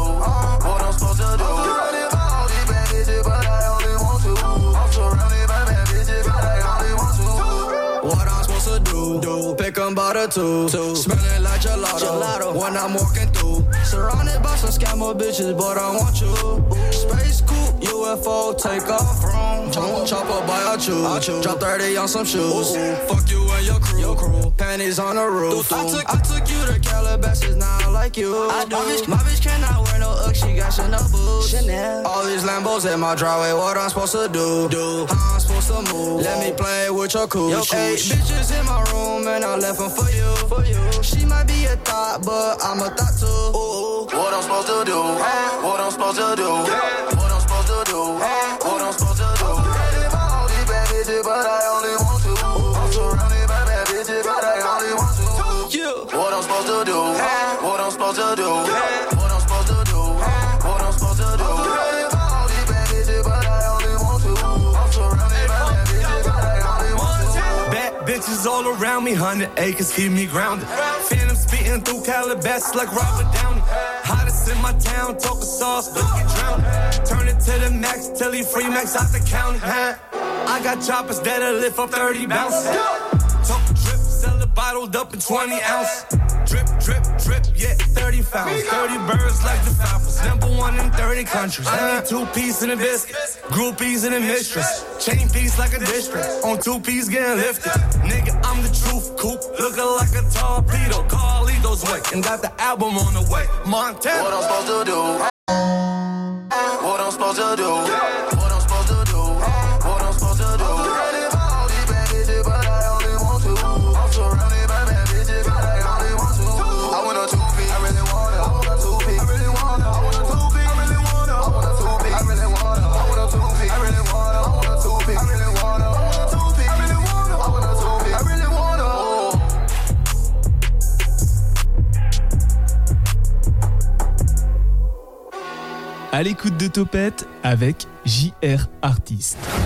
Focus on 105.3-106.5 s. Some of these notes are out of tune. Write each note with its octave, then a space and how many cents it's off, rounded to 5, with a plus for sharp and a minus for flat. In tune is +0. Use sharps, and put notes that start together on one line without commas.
F#3 -35 D#4 +0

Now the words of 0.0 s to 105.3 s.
What I'm supposed to do? Surrounded by all these bad bitches, but I only want to. I'm surrounded by bad bitches, but I only want to. What I'm supposed to do? Do pick 'em by the two, two. I'm walking through, surrounded by some scammer bitches, but I want you. Space coupe, UFO, take off from. Chop, chopper by a chew. Drop 30 on some shoes. Fuck you and your crew. Your crew. Panties on the roof. I took, I took you to Calabasas, now I like you. I do. My bitch, my bitch cannot wear no Ugg, she got Chanel boots. Chanel. All these Lambos in my driveway, what I'm supposed to do? Do. How I'm supposed to move? Let me play with your cool. Yo, eight bitches in my room, and I left them for you. For you. She might be a thought, but I'm a thought too. Ooh. What I'm supposed to do? What I'm supposed to do? What I'm supposed to do? What I'm supposed to do? Surrounded by all these bad bitches, but I do? What I'm supposed to do? What I'm supposed to do? What I'm supposed to do? All these bitches, but I only want to. I'm surrounded by bad bitches, but I only want to. Bad bitches all around me, hundred acres keep me grounded. Phantom speeding through Calabasas like Robert Downey. Hottest in my town, talking sauce, look you drown. Turn it to the max till he free max out the county. I got choppers that'll lift up 30 bounces. Talk drip, sell it bottled up in 20 ounce. Drip, drip, drip, yeah, 30 founds. 30 birds like the Falcons. Number one in 30 countries. I need two piece in a biscuit. Groupies in a mistress. Chain piece like a district. On two piece getting lifted. Nigga, I'm the truth. Coop, looking like a torpedo. Carlito's way. And got the album on the way. Montana. What I'm supposed to do?